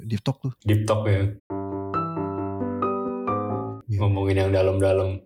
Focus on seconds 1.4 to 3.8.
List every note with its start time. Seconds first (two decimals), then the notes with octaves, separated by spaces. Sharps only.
1.50 G2
1.72 G2
1.94 E3 E6
2.17 G2
2.38 G2
2.60 B3
2.82 G3 D#6
3.05 B3
3.27 G#2 D6
3.50 A1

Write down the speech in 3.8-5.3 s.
Iya. Ngomongin yang dalam-dalam.